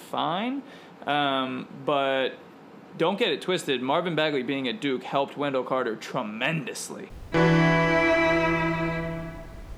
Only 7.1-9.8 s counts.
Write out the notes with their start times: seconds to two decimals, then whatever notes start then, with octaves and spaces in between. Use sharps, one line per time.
7.34 E3 D4 E4 F#4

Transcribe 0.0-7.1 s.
Fine, um, but. Don't get it twisted. Marvin Bagley being at Duke helped Wendell Carter tremendously.